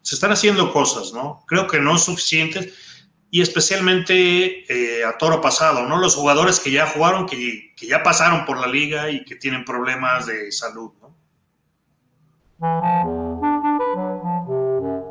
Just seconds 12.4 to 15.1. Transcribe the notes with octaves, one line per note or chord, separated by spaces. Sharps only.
E3
F3
E2
D4
D4
B4
F#3
F3
C3
F#2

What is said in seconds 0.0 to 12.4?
se están haciendo cosas, ¿no? Creo que no suficientes, y especialmente eh, a toro pasado, ¿no? Los jugadores que ya jugaron, que, ya pasaron por la liga y que tienen problemas de salud, ¿no?